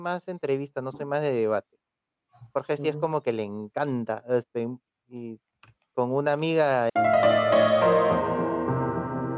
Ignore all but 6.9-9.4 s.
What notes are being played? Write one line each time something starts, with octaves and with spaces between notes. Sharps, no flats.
A2 F5
E5
D#5
A2 D5 E5
A2 C#5 D#5
F3 A#4 C5
E2
E3
C3
E2